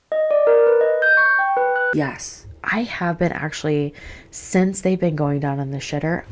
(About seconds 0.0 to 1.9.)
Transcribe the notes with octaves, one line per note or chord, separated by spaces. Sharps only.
D#5
D5
A#4
B4
D#5
G6
C#6
G5
B4
F#6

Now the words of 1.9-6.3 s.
Yes. I have been actually since they've been going down on the shitter.